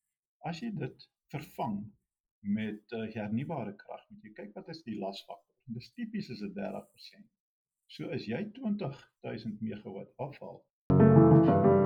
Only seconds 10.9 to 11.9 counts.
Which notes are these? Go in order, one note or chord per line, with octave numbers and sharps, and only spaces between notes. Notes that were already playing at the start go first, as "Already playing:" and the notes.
Already playing: F#2 C#3
A3
E3
E3
G2
G3